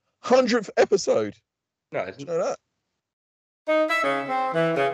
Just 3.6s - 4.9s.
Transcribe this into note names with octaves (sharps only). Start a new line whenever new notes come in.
D#4
E5
C#3
C4
E3
C#3